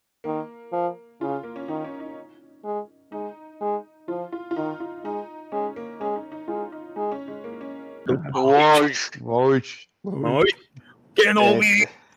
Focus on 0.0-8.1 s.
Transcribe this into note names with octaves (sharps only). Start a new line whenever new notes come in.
D#3 A#3
F3
C#3 F4
A#3
C#4
D#3 D#4
C#4
D#4
G#3
G#3 D#4
G#3
F3 F4
F4
F4
D#3 D#4
F4
G#3 D#4
G#3 C#4
A#3
G#3 C#4
D#4
D#4
G#3 F4
D#4
G#3 D#4
C#4
G#3
A#3
C#4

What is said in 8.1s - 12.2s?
Tú, Ay, Ay, que no Eh, vi.